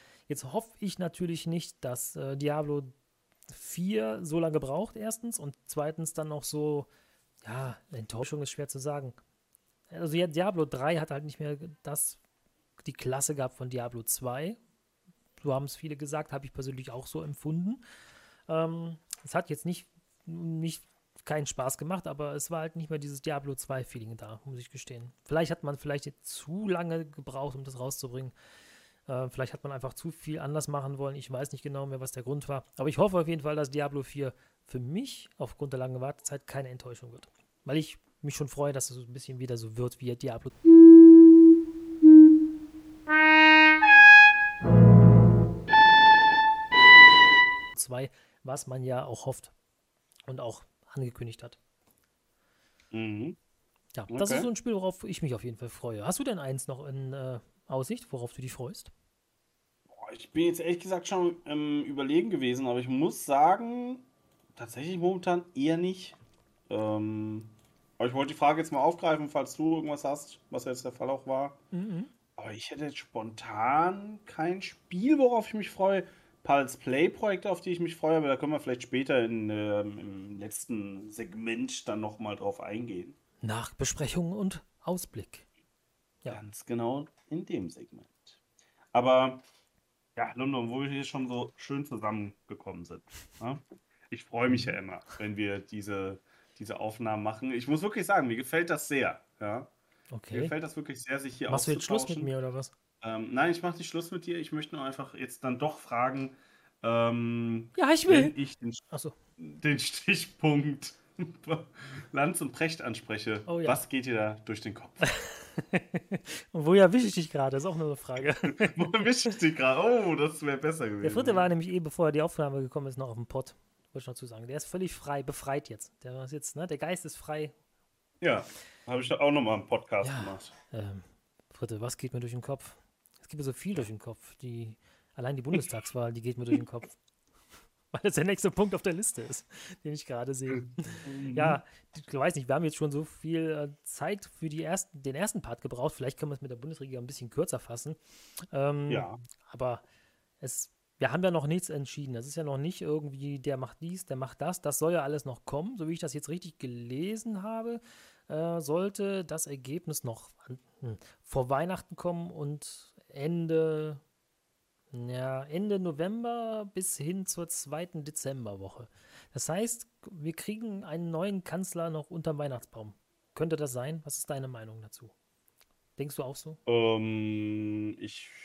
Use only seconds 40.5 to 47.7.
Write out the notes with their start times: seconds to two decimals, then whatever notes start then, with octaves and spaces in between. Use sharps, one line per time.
40.65 E4
42.02 D#4
43.09 D#4
43.83 G#5
44.63 A#1 F#2 A#2 E3 F3 G#3
45.71 A5
46.74 B5 B6